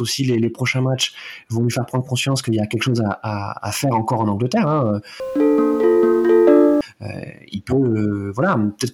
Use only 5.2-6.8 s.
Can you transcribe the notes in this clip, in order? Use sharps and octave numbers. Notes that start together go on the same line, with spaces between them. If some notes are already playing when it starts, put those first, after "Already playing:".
Already playing: C5
D4 A4
A#3
F4 A4
A#3
F4 A4
D4 D5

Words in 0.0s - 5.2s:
aussi les, prochains matchs vont lui faire prendre conscience qu'il y a quelque chose à, faire encore en Angleterre. Hein.